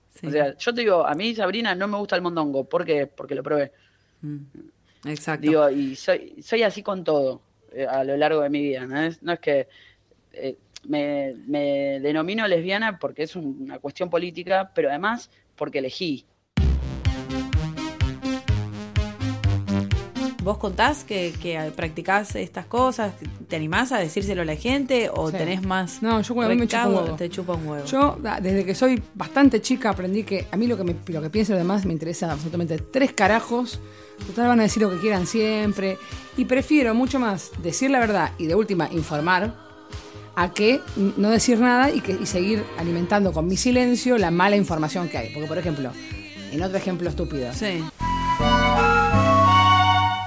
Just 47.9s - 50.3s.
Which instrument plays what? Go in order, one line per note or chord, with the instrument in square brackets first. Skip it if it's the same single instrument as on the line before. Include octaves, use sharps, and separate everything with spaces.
[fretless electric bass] F1 [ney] B5
[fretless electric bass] F1 A#3 [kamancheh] D5 F#5
[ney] A#4 [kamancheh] G#5 E6
[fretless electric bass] G2 C4 [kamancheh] E5 [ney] C#6
[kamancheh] F#5 A#5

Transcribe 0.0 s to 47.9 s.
Sí. O sea, yo te digo, a mí, Sabrina, no me gusta el mondongo. ¿Por qué? Porque lo probé. Mm. Exacto. Digo, y soy, soy así con todo eh, a lo largo de mi vida, ¿no es, no es que eh, me, me denomino lesbiana porque es un- una cuestión política, pero además porque elegí. ¿Vos contás que, que practicás estas cosas? ¿Te animás a decírselo a la gente o Sí. tenés más No, yo a mí me chupa un huevo. Te chupa un huevo. Yo, desde que soy bastante chica, aprendí que a mí lo que, me, lo que pienso y lo demás me interesa absolutamente tres carajos. Total, van a decir lo que quieran siempre. Y prefiero mucho más decir la verdad y de última informar a que no decir nada y, que, y seguir alimentando con mi silencio la mala información que hay. Porque, por ejemplo, en otro ejemplo estúpido, Sí.